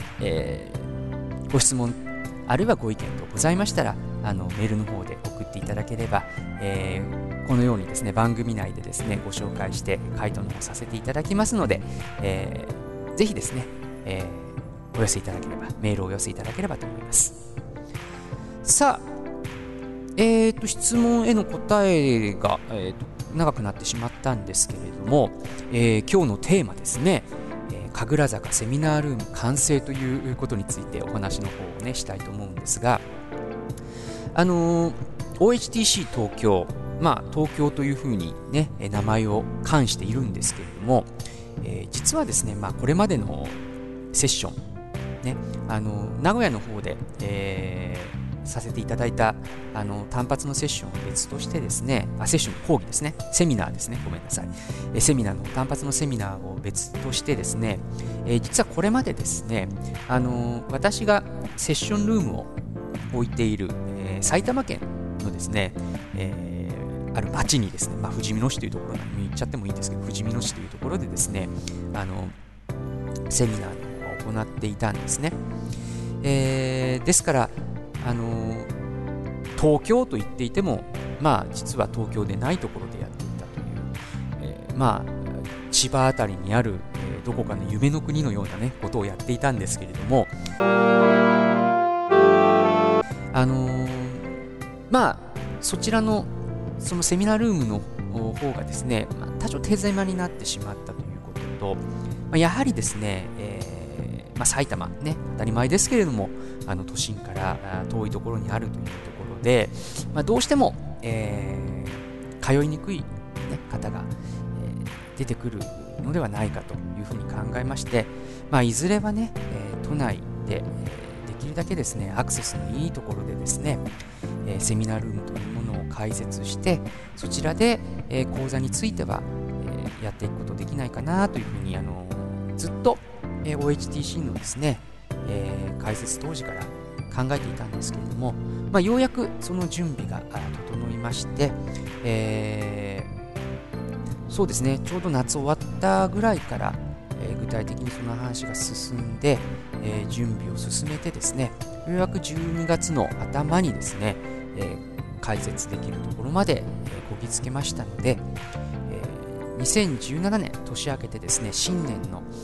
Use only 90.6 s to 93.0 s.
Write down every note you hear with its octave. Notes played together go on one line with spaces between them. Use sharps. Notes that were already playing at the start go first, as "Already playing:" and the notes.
Already playing: A#2 G3 A#3
E4
F4
G2 F3 A3 G4
A4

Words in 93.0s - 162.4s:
あのー、まあ、そちらのそのセミナールームの方がですね、まあ、多少手狭になってしまったということと、まあ、やはりですね、えーまあ、埼玉ね、当たり前ですけれども、あの都心から遠いところにあるというとで、まあ、どうしても、えー、通いにくい、ね、方が、えー、出てくるのではないかというふうに考えまして、まあ、いずれはね、え、都内で、え、できるだけですねアクセスのいいところでですね、え、セミナールームというものを開設してそちらで、え、講座については、え、やっていくことできないかなというふうにあのずっと、え、OHTC のですね、えー、開設当時から考えていたんですけれども、まあ、ようやくその準備が整いまして、えー、そうですねちょうど夏終わったぐらいから、えー、具体的にその話が進んで、えー、準備を進めてですね ようやく12月の頭にですね、え解説できるところまで、えこぎつけましたので、え 2017年年明けてですね新年の